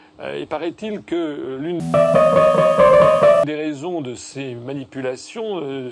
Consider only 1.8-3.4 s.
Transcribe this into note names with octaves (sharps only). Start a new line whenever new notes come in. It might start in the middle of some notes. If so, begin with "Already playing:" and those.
Already playing: E2
D5 E5
C#5 D#5
C#5 D#5
C#5 D#5
C5 D5
D5
C#5 D#5
D5 E5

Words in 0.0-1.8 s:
euh, il paraît-il que euh, l'une